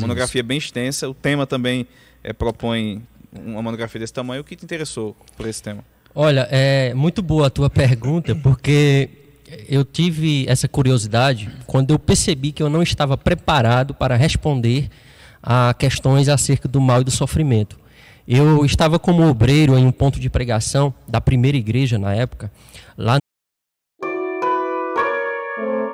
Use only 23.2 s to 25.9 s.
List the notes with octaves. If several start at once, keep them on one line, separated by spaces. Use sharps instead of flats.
E4 F#4 D5
B4
A#4 C#5 D5
A3 C4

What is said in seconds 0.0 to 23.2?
Uma monografia bem extensa. O tema também eh, propõe uma monografia desse tamanho. O que te interessou por esse tema? Olha, é muito boa a tua pergunta, porque eu tive essa curiosidade quando eu percebi que eu não estava preparado para responder a questões acerca do mal e do sofrimento. Eu estava como obreiro em um ponto de pregação da primeira igreja na época, lá